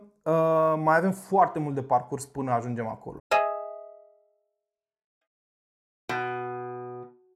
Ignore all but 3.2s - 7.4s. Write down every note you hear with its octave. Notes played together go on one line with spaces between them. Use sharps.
G#4 D#5 E5
B2